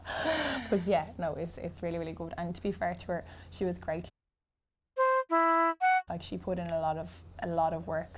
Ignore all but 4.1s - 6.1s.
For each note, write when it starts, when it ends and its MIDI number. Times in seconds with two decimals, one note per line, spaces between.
4.97 5.20 72
5.30 5.70 64
5.81 5.98 78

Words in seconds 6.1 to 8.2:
Like she put in a lot of a lot of work.